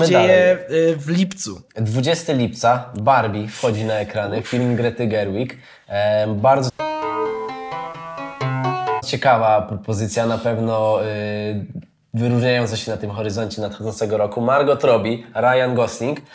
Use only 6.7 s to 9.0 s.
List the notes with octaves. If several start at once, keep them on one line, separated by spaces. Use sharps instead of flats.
D#4
A2
C4
C4
E3
E3
C#4
C3
F#4
A2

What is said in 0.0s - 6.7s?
się dzieje y, w lipcu? 20 lipca Barbie wchodzi na ekrany, film Grety Gerwig. E, bardzo